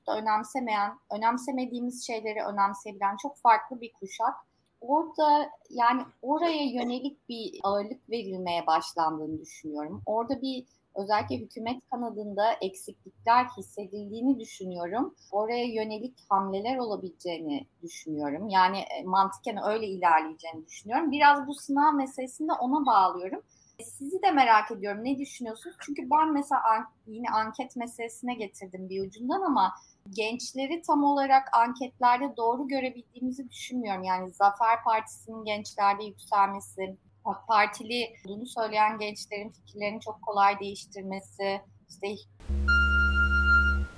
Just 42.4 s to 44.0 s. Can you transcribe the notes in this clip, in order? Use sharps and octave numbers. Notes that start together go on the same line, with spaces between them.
C#2
F6